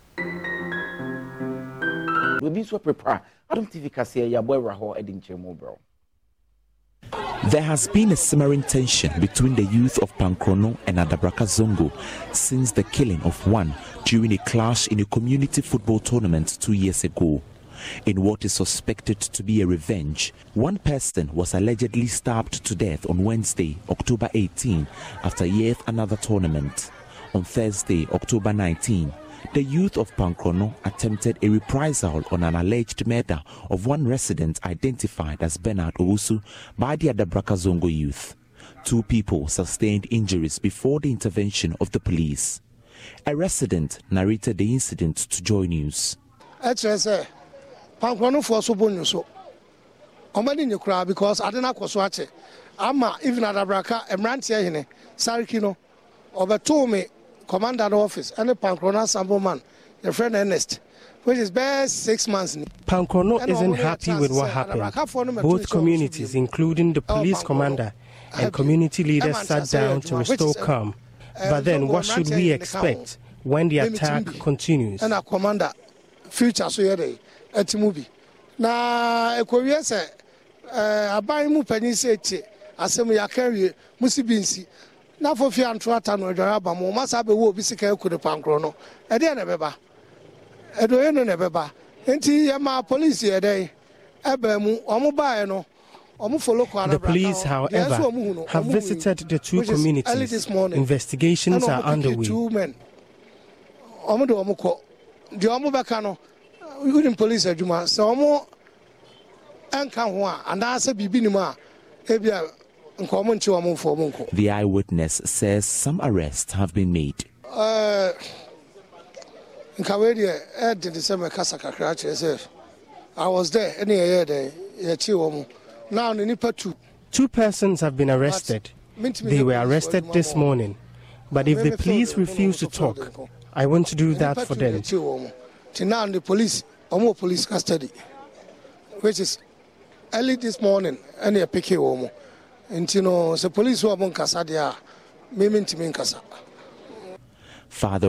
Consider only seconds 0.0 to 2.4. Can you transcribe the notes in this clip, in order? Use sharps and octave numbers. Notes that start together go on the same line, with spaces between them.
F2 B6
A#6
F2
G#6
C3
C3
E3 G6
E6
F6
C3 F#6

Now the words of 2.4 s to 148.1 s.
obi nso apirapira adom tv kaseɛ yɛabɔ awura hɔ de nkyerɛ mu There has been a simmering tension between the youth of Pankrono and Adabraka Zongo since the killing of one during a clash in a community football tournament two years ago. In what is suspected to be a revenge, one person was allegedly stabbed to death on Wednesday, October 18, after yet another tournament. On Thursday, October 19, the youth of Pankrono attempted a reprisal on an alleged murder of one resident identified as Bernard Owusu by the Adabraka Zongo youth. Two people sustained injuries before the intervention of the police. A resident narrated the incident to Joy News. Ɛkyerɛ sɛ pankorɔnofoɔ so bo nwu so. Ɔmani nye koraa because ade no akɔ so akyɛ. Ama even adabraka mmeranteɛ hene sariki no ɔbɛtoo me commander no office ɛne pankorɔ no assemble man yɛfrɛ no ernest which is best six months ni. Pankrono isn't happy with what happened. Both communities, including the police commander and community leaders, sat down to restore calm. Eh, but then, what should we expect when the attack continues? ɛna commander future so ɛte mu bi na ɛkɔwie sɛ eh, aban mu panyin sɛ ɛtie asɛm yɛaka wie mu si bi nsi. Na afɔfi antoro ata no adware aba mu ma saa bɛwɔ obi sika aku ne pankorɔ no. Ɛdeɛ na ɛbɛba? Ɛdoyɛ no na ɛbɛba. Nti yɛma polisi yɛ dɛn? Ɛbɛn mu. Ɔmo baeɛ no The police, however, have visited the two communities. Investigations are underway. Wonim police adwuma sɛ ɔmo ɛnka ho a anaasɛ biribi nim a ebia nka ɔmo nkye ɔmo mfa ɔmo nkɔ The eyewitness says some arrests have been made. Ɛɛ, nka wei deɛ ɛde de sɛ mɛkasa kakra kyerɛ sɛ i was there ɛne yɛyɛ dɛ yɛkyee wɔ mo now ne nipa tu Two persons have been arrested. They were arrested this morning. But if the police refuse to talk, I want to do that for them. Till now, the police, almost police custody, which is early this morning, and they pick you. And you know, the police who are on Casadia, Mimim Timin Casa. Father